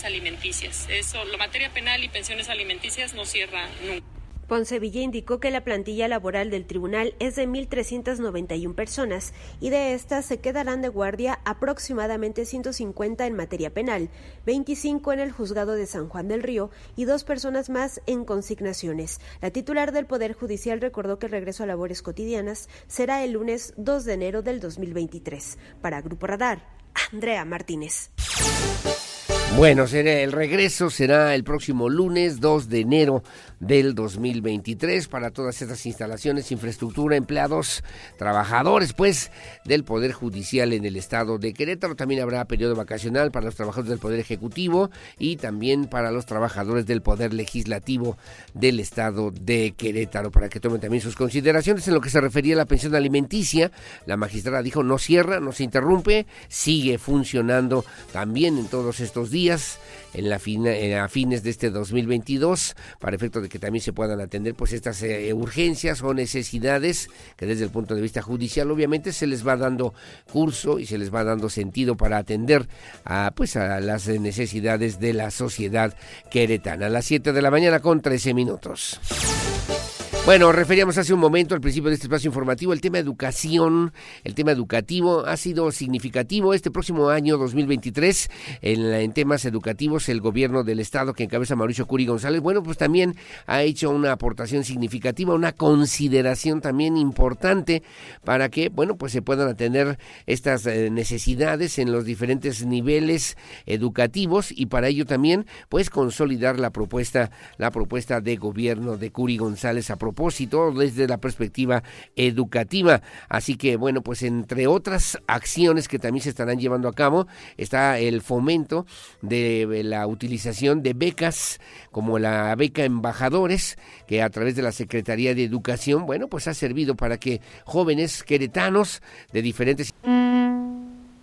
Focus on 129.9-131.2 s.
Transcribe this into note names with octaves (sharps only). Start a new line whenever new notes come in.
B3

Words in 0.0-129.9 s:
alimenticias. Eso, la materia penal y pensiones alimenticias no cierra nunca. Poncevilla indicó que la plantilla laboral del tribunal es de 1.391 personas y de estas se quedarán de guardia aproximadamente 150 en materia penal, 25 en el juzgado de San Juan del Río y dos personas más en consignaciones. La titular del Poder Judicial recordó que el regreso a labores cotidianas será el lunes 2 de enero del 2023. Para Grupo Radar, Andrea Martínez. Bueno, será, el regreso será el próximo lunes 2 de enero del 2023 para todas estas instalaciones, infraestructura, empleados, trabajadores, pues, del Poder Judicial en el estado de Querétaro. También habrá periodo vacacional para los trabajadores del Poder Ejecutivo y también para los trabajadores del Poder Legislativo del estado de Querétaro, para que tomen también sus consideraciones en lo que se refería a la pensión alimenticia. La magistrada dijo no cierra, no se interrumpe, sigue funcionando también en todos estos días en la a fines de este 2022 para efecto de que también se puedan atender pues estas eh, urgencias o necesidades que desde el punto de vista judicial obviamente se les va dando curso y se les va dando sentido para atender a pues a las necesidades de la sociedad queretana. A las 7 de la mañana con 13 minutos. Bueno, referíamos hace un momento al principio de este espacio informativo, el tema educación, el tema educativo ha sido significativo este próximo año 2023 en, en temas educativos el gobierno del estado que encabeza Mauricio Curi González, bueno, pues también ha hecho una aportación significativa, una consideración también importante para que, bueno, pues se puedan atender estas eh, necesidades en los diferentes niveles educativos y para ello también pues consolidar la propuesta la propuesta de gobierno de Curi González propósito desde la perspectiva educativa. Así que bueno, pues entre otras acciones que también se estarán llevando a cabo está el fomento de la utilización de becas como la beca embajadores que a través de la Secretaría de Educación, bueno, pues ha servido para que jóvenes queretanos de diferentes